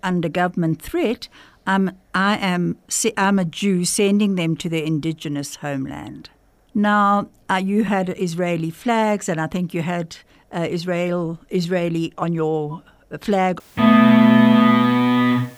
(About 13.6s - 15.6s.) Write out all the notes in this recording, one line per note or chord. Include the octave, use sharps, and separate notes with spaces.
B2 A3 B3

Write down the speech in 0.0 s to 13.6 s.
under government threat, I'm, I am I'm a Jew sending them to their indigenous homeland. Now, uh, you had Israeli flags, and I think you had uh, Israel Israeli on your flag